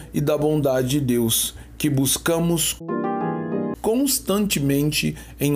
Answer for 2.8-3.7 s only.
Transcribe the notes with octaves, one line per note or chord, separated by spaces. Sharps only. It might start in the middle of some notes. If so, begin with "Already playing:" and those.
Already playing: E3
G3 A#3 D4 F4
G4
E3 G#4
G3 A#3 D4 D#5